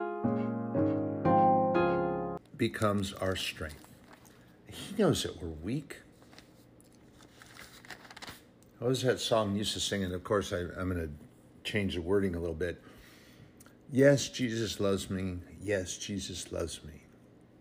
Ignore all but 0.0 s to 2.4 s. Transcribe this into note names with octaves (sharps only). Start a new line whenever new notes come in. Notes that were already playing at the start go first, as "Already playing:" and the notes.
Already playing: G#3 F4 G#4
A#2 G#3 C#4
G#2 D#3 G#3 C#4
G#1 G#2 F3 C4
C#2 C#3 F3 F4 G#4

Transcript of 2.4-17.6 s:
becomes our strength. He knows that we're weak. What was that song used to sing? And of course, I, I'm going to change the wording a little bit. Yes, Jesus loves me. Yes, Jesus loves me.